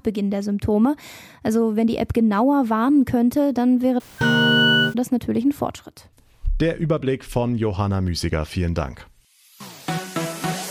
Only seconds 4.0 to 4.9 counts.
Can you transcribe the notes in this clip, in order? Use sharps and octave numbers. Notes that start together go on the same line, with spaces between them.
C3 D#3 A#3 A#4 F#6